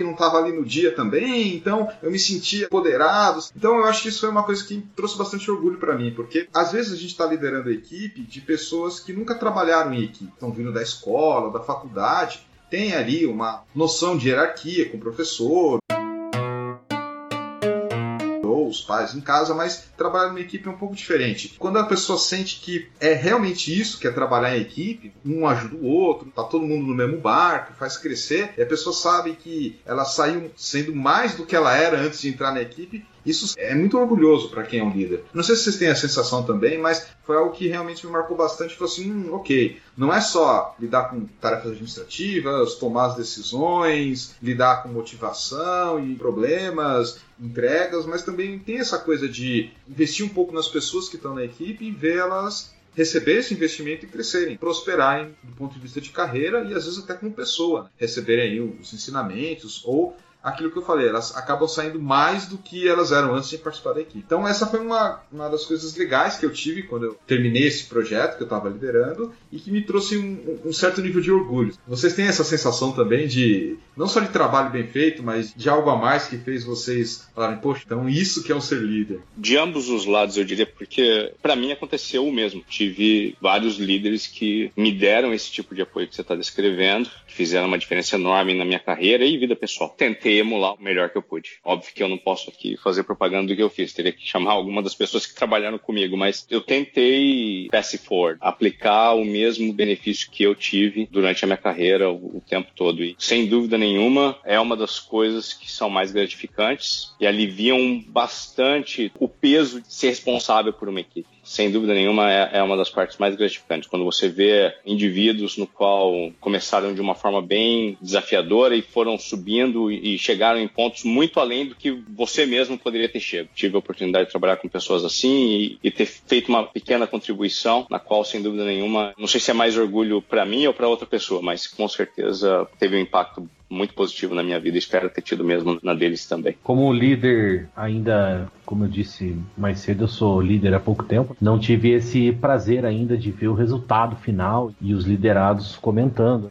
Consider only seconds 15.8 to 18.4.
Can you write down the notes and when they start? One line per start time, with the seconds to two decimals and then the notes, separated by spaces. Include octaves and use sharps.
15.90 E4
16.33 B2
16.91 D4
17.31 D4
17.62 G#3
17.90 A#2
18.20 D#4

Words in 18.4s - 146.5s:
ou os pais em casa, mas trabalhar numa equipe é um pouco diferente. Quando a pessoa sente que é realmente isso, que é trabalhar em equipe, um ajuda o outro, tá todo mundo no mesmo barco, faz crescer, e a pessoa sabe que ela saiu sendo mais do que ela era antes de entrar na equipe, isso é muito orgulhoso para quem é um líder. Não sei se vocês têm a sensação também, mas foi algo que realmente me marcou bastante. Falou assim, hum, ok, não é só lidar com tarefas administrativas, tomar as decisões, lidar com motivação e problemas, entregas, mas também tem essa coisa de investir um pouco nas pessoas que estão na equipe e ver elas receber esse investimento e crescerem, prosperarem do ponto de vista de carreira e às vezes até como pessoa, receberem os ensinamentos ou aquilo que eu falei, elas acabam saindo mais do que elas eram antes de participar da equipe. Então essa foi uma, uma das coisas legais que eu tive quando eu terminei esse projeto que eu estava liderando e que me trouxe um, um, certo nível de orgulho. Vocês têm essa sensação também de, não só de trabalho bem feito, mas de algo a mais que fez vocês falarem, poxa, então isso que é um ser líder? De ambos os lados, eu diria, porque para mim aconteceu o mesmo. Tive vários líderes que me deram esse tipo de apoio que você está descrevendo, que fizeram uma diferença enorme na minha carreira e vida pessoal. Tentei emular o melhor que eu pude. Óbvio que eu não posso aqui fazer propaganda do que eu fiz, teria que chamar alguma das pessoas que trabalharam comigo, mas eu tentei pass forward, aplicar o mesmo benefício que eu tive durante a minha carreira o, o tempo todo. E sem dúvida nenhuma, é uma das coisas que são mais gratificantes e aliviam bastante o peso de ser responsável por uma equipe sem dúvida nenhuma, é, é, uma das partes mais gratificantes. Quando você vê indivíduos no qual começaram de uma forma bem desafiadora e foram subindo e chegaram em pontos muito além do que você mesmo poderia ter chegado. Tive a oportunidade de trabalhar com pessoas assim e, e ter feito uma pequena contribuição, na qual, sem dúvida nenhuma, não sei se é mais orgulho para mim ou para outra pessoa, mas com certeza teve um impacto muito positivo na minha vida e espero ter tido mesmo na deles também. Como líder, ainda, como eu disse mais cedo, eu sou líder há pouco tempo, não tive esse prazer ainda de ver o resultado final e os liderados comentando.